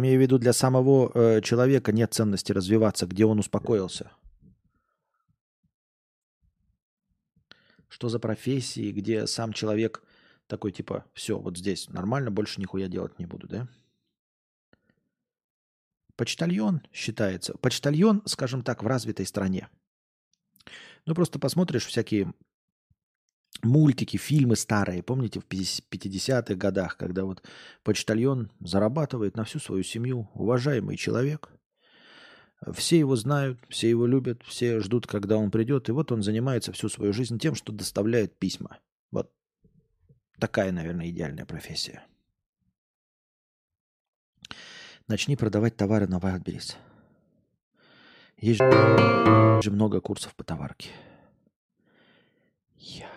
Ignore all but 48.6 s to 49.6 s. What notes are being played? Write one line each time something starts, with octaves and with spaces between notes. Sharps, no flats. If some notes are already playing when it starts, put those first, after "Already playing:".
Already playing: C3 C5
A2 A#4
A#3
A2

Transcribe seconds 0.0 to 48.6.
имею в виду, для самого э, человека нет ценности развиваться, где он успокоился. Что за профессии, где сам человек такой типа, все, вот здесь нормально, больше нихуя делать не буду, да? Почтальон считается. Почтальон, скажем так, в развитой стране. Ну, просто посмотришь всякие мультики, фильмы старые, помните, в 50-х годах, когда вот почтальон зарабатывает на всю свою семью, уважаемый человек. Все его знают, все его любят, все ждут, когда он придет, и вот он занимается всю свою жизнь тем, что доставляет письма. Вот такая, наверное, идеальная профессия. Начни продавать товары на Wildberries. Есть